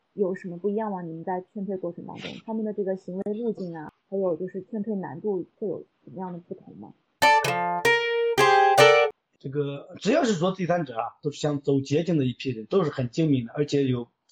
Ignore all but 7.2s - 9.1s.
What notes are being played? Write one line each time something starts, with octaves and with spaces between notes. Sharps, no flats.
A4 D5
E3 F3
A#4
G4 G#4 C5
A4 A#4 D5 F#5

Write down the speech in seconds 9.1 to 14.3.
这个只要是做第三者啊，都是想走捷径的一批人，都是很精明的，而且有